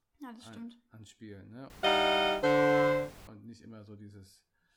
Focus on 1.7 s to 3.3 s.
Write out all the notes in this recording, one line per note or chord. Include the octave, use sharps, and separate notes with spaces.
G3 D#4 E4 D#5 F5 F#5
D3 C5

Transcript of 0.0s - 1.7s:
Ja, das stimmt. an, an Spielen, ne?